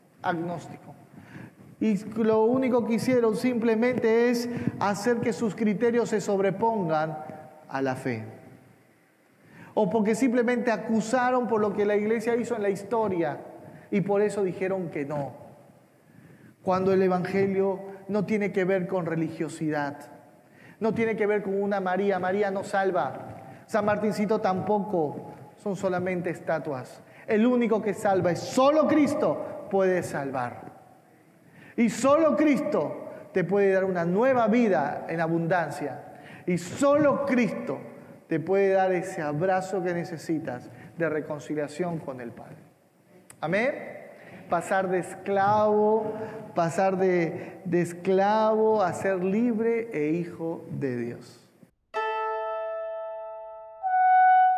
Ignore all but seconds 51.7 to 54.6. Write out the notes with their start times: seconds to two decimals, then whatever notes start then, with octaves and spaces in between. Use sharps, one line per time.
51.94 A4 E5
53.83 F#5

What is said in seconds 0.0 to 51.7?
agnóstico. Y lo único que hicieron simplemente es hacer que sus criterios se sobrepongan a la fe. O porque simplemente acusaron por lo que la iglesia hizo en la historia y por eso dijeron que no. Cuando el Evangelio no tiene que ver con religiosidad no tiene que ver con una María. María no salva. San Martincito tampoco. Son solamente estatuas. El único que salva es solo Cristo puede salvar. Y solo Cristo te puede dar una nueva vida en abundancia. Y solo Cristo te puede dar ese abrazo que necesitas de reconciliación con el Padre. Amén pasar de esclavo, pasar de, esclavo a ser libre e hijo de Dios.